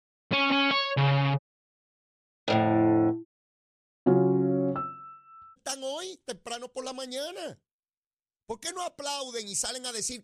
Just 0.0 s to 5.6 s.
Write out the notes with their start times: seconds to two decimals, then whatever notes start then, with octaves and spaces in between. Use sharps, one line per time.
0.33 C#4
0.52 C#4
0.71 C#5
0.97 C#3
2.48 F2 A2 D3
4.06 C#3 F#3 C#4 F4
4.76 E6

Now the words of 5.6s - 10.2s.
están hoy, temprano por la mañana? ¿Por qué no aplauden y salen a decir